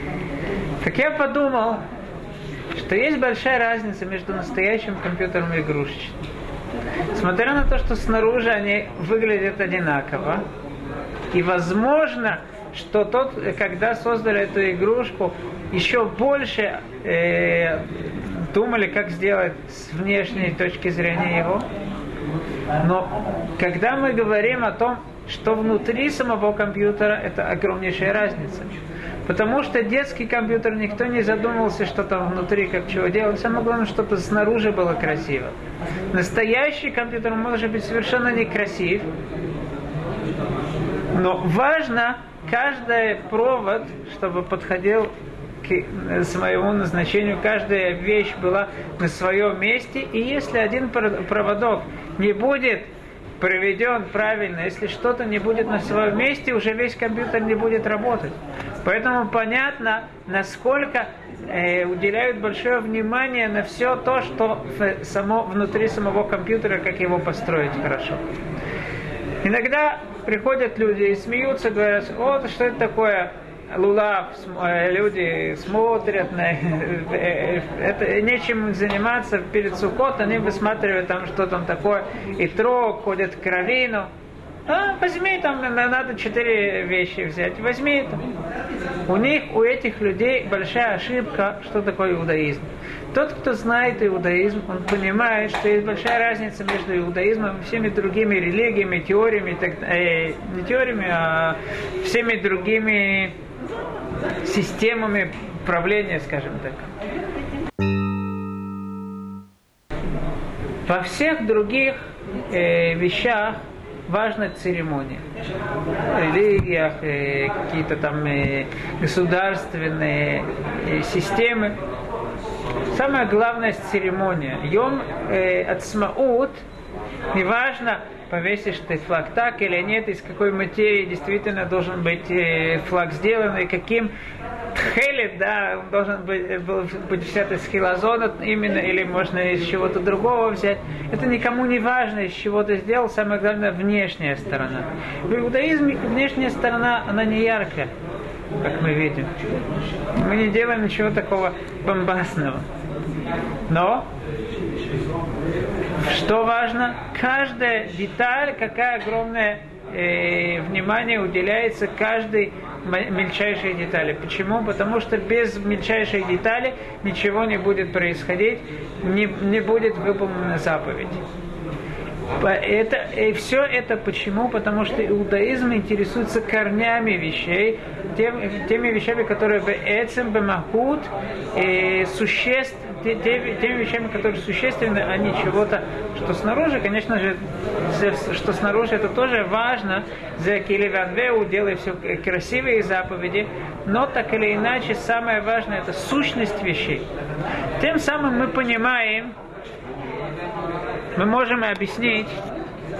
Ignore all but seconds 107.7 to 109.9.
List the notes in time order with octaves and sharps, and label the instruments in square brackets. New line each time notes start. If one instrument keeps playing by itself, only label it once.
[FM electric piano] G2 A4 A#5 D#6 E6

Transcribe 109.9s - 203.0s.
Во всех других э, вещах важна церемония. В религиях, э, какие-то там э, государственные э, системы. Самое главное церемония. Йом э, Ацмаут, неважно, повесишь ты флаг так или нет, из какой материи действительно должен быть флаг сделан, и каким тхелет, да, должен быть, э, быть взят из хилозона именно, или можно из чего-то другого взять. Это никому не важно, из чего ты сделал, самое главное, внешняя сторона. В иудаизме внешняя сторона, она не яркая, как мы видим. Мы не делаем ничего такого бомбасного. Но что важно? Каждая деталь, какая огромная э, внимание уделяется каждой мельчайшей детали. Почему? Потому что без мельчайшей детали ничего не будет происходить, не, не будет выполнена заповедь. Это, и все это почему? Потому что иудаизм интересуется корнями вещей, тем, теми вещами, которые в Эцем, Бемахут, существ, теми, теми вещами, которые существенны, а не чего-то, что снаружи, конечно же, что снаружи это тоже важно, за Киливанвеу делай все красивые заповеди, но так или иначе самое важное это сущность вещей. Тем самым мы понимаем, мы можем объяснить